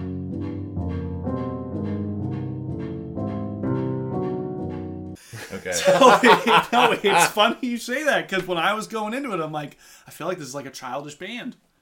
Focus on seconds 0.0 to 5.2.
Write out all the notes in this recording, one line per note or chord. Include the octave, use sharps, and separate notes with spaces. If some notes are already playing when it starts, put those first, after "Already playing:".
Already playing: F#2 C#3 F#3
G2 E3 G3 B3 D4
F2 C#3 F3 A#3
B2 G3 C4
G2 D#3 G#3
C2 C3 D#3
E2 C#3 F3 A3
G#2 E3 G3 C4 E4
C3 E3 G3 C4
D3 F#3 B3 D#4 F#4
F#2 D#3 F#3 B3